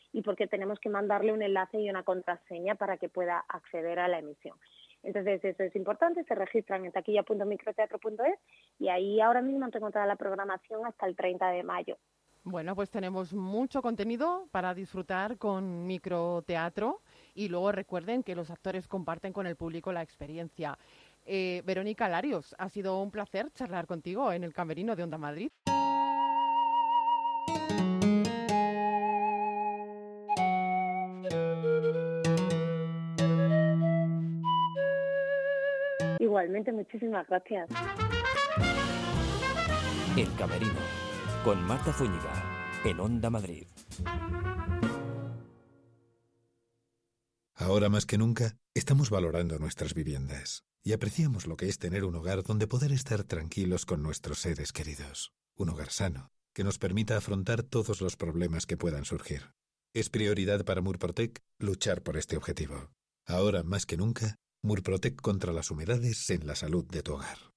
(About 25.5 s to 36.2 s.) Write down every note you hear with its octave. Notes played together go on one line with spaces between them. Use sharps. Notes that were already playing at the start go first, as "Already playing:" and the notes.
C#4 A#5
E4
D#4
G#3
F#3
G#3
A#3
G#3 G#5
G#5
F#3 F#5
C#5
E3 B4
A#4
A#4
B4
E3
F#3
E3
E3 C#5
B4
C#5
D#5
E5
B5
C#5
E3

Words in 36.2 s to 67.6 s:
Igualmente, muchísimas gracias. El Camerino, con Marta Zúñiga, en Onda Madrid. Ahora más que nunca, estamos valorando nuestras viviendas y apreciamos lo que es tener un hogar donde poder estar tranquilos con nuestros seres queridos. Un hogar sano, que nos permita afrontar todos los problemas que puedan surgir. Es prioridad para Murprotec luchar por este objetivo. Ahora más que nunca, Murprotec contra las humedades en la salud de tu hogar.